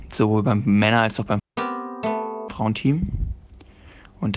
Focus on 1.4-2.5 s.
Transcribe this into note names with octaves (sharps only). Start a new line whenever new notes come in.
B3 C4 G4 A#4
A3 B3